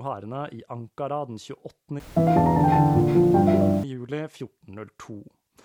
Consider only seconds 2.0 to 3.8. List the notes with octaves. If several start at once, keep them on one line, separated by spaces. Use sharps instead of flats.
E3 E5
F5
E2 A5
A#5
D3 A5
G5
D3 A5
A#2
F3
G2 G5
E5
G2
D5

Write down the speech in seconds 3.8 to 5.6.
juli 1402.